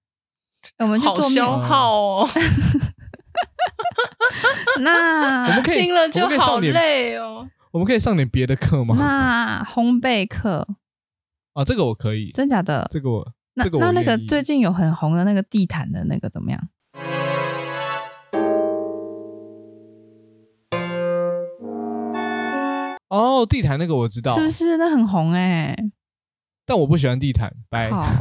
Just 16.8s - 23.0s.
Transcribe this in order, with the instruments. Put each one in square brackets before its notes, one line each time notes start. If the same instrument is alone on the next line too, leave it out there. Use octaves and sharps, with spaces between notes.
[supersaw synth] C#3 E3 C5 C#5 B5 D#7
C#5 E5 A5 F#6
[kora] A2 G#3 G4 C#5
[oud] F3
[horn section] G#2 A#3
[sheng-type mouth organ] F#4 A5
[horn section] C#4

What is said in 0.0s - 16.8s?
我们去做消耗哦。那我们可以听了就好累哦。我们可以上点别的课吗？那烘焙课啊，这个我可以，真假的？这个我，那这个我那那个最近有很红的那个地毯的那个怎么样？